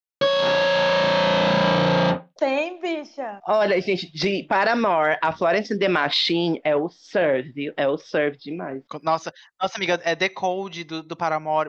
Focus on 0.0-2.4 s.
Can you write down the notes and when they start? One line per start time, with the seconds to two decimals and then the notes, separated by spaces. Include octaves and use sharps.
0.22 F2 C#5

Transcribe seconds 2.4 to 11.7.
Tem, bicha. Olha, gente, de Paramore, a Florence and the Machine é o serve, viu? É o serve demais. Nossa, nossa amiga, é Decode do, do Paramore.